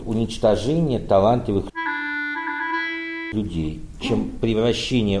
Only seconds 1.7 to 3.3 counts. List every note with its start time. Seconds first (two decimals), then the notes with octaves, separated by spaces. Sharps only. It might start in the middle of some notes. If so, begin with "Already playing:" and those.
1.76 E4
1.86 D4
2.36 E4
2.48 D4
2.60 E4
2.72 E4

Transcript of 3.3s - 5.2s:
людей, чем превращение